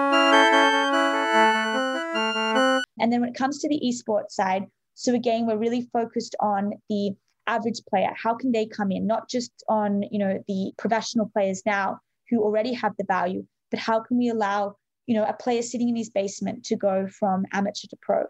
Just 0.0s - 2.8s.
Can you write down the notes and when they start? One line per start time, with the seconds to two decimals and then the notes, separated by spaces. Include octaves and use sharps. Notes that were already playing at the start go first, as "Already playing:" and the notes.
Already playing: C#4
0.12 E4 F6
0.32 A4 G6
0.52 C#4 G6
0.72 C#4
0.92 E4 F#6
1.13 A4
1.34 A3
1.54 A3
1.73 C4
1.94 E4
2.14 A3 F6
2.34 A3
2.55 C4 F#6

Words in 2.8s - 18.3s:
And then when it comes to the esports side, so again, we're really focused on the average player. How can they come in? Not just on, you know, the professional players now who already have the value, but how can we allow, you know, a player sitting in his basement to go from amateur to pro?